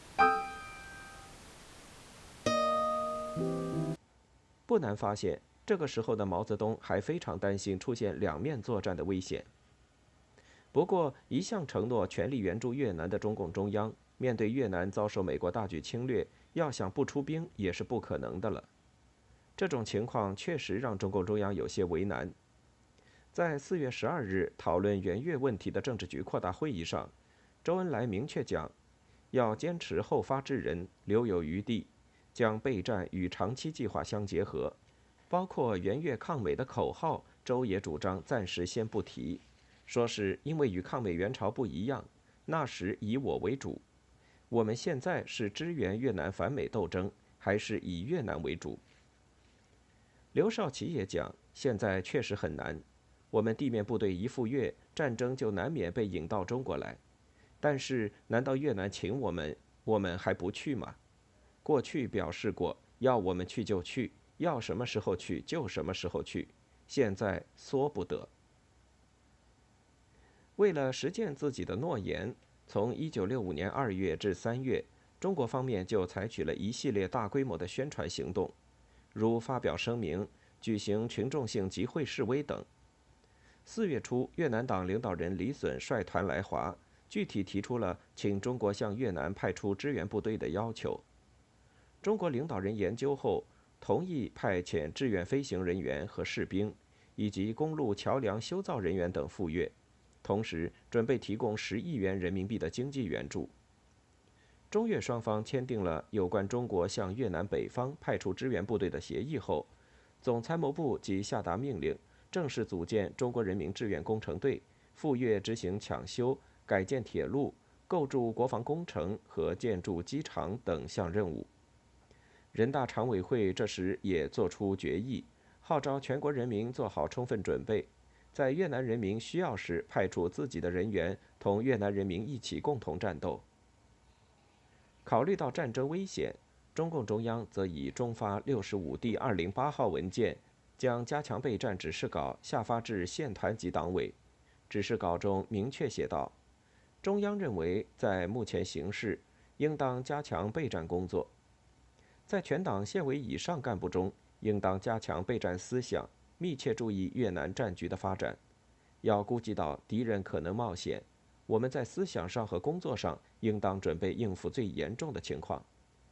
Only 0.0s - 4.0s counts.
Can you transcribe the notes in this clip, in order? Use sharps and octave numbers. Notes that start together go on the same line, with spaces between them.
G5 D#6 E6
A#3 D#5
E3 C4 G4
D#3 E4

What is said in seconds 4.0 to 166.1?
不难发现。这个时候的毛泽东还非常担心出现两面作战的危险。不过，一向承诺全力援助越南的中共中央，面对越南遭受美国大举侵略，要想不出兵也是不可能的了。这种情况确实让中共中央有些为难。在四月十二日讨论援越问题的政治局扩大会议上，周恩来明确讲，要坚持后发制人，留有余地，将备战与长期计划相结合。包括援越抗美的口号，周也主张暂时先不提，说是因为与抗美援朝不一样，那时以我为主。我们现在是支援越南反美斗争，还是以越南为主？刘少奇也讲，现在确实很难。我们地面部队一赴越，战争就难免被引到中国来。但是，难道越南请我们，我们还不去吗？过去表示过，要我们去就去，要什么时候去就什么时候去。现在说不得。为了实践自己的诺言。从一九六五年二月至三月，中国方面就采取了一系列大规模的宣传行动，如发表声明、举行群众性集会示威等。四月初，越南党领导人李隼率团来华，具体提出了请中国向越南派出支援部队的要求。中国领导人研究后，同意派遣志愿飞行人员和士兵，以及公路桥梁修造人员等赴越。同时，准备提供十亿元人民币的经济援助。中越双方签订了有关中国向越南北方派出支援部队的协议后，总参谋部即下达命令，正式组建中国人民志愿工程队，赴越执行抢修、改建铁路、构筑国防工程和建筑机场等项任务。人大常委会这时也作出决议，号召全国人民做好充分准备。在越南人民需要时，派出自己的人员同越南人民一起共同战斗。考虑到战争危险，中共中央则以中发六十五第二零八号文件，将加强备战指示稿下发至县团级党委。指示稿中明确写道：中央认为，在目前形势，应当加强备战工作，在全党县委以上干部中，应当加强备战思想。密切注意越南战局的发展，要估计到敌人可能冒险，我们在思想上和工作上应当准备应付最严重的情况。